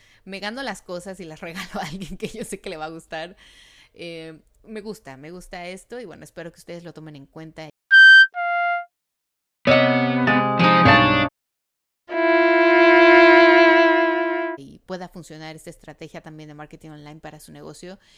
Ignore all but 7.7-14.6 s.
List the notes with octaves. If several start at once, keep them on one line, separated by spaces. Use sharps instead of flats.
G6
F5
C3 B3 C#5 D#5 F#5
G#3 A6
F3 G#3 D#4 C5
B1 G2 D4 C#5 A5 A6
E4 F4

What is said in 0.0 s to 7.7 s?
me gano las cosas y las regalo a alguien que yo sé que le va a gustar. Eh, me gusta, me gusta esto y bueno, espero que ustedes lo tomen en cuenta